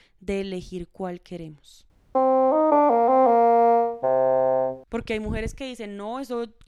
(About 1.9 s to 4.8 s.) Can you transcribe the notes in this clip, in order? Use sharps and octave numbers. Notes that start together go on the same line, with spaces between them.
C4
D#4
D4
A#3
C4
A#3
C3